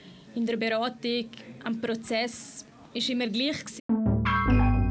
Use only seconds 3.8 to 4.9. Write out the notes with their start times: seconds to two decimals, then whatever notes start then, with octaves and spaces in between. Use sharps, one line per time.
3.89 A3
4.06 D2 A2 G3
4.25 B5 C#6 E6 G6 C7
4.46 G#1 B3 D#7
4.59 G5
4.74 F#2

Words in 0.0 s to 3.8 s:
in der Beratung, am Prozess war immer gleich